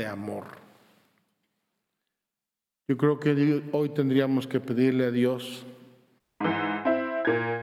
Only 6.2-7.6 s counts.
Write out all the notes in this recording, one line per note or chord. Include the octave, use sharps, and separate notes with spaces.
G#2 E3
C4 E4
A#2 G#6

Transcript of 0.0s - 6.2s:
amor. Yo creo que hoy tendríamos que pedirle a Dios